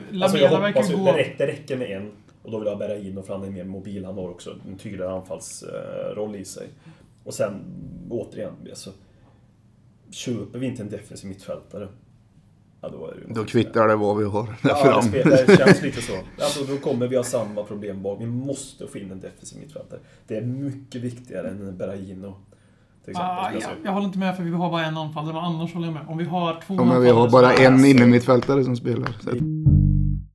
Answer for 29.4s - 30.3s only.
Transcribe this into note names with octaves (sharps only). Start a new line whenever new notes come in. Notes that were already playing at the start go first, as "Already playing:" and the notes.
Already playing: D#3
G1 G2 D3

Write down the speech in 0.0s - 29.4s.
Lamela Alltså, jag hoppas ju gå- det, räcker, det räcker med en. Och då vill jag bära in och han är mer mobil. Han har också en tydligare anfallsroll i sig. Och sen återigen, alltså, köper vi inte en defensiv mittfältare Ja, då är det Då kvittar det vad vi har där Ja, det, fram. spelar, det känns lite så. Alltså, då kommer vi ha samma problem bak. Vi måste få in en defensiv mittfältare. Det är mycket viktigare än Berahino. Till exempel. Ah, Alltså, jag, jag håller inte med för vi har bara en anfallare, men annars håller jag med. Om vi har två Ja, men vi har bara en innermittfältare som spelar.